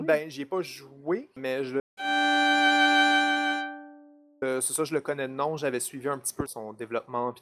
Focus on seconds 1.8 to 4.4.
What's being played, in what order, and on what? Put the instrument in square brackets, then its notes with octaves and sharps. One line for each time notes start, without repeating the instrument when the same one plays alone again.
[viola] D4 G5